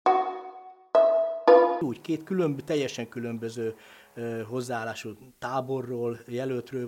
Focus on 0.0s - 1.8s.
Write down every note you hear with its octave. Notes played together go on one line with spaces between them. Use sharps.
F#4
E5
F4 B4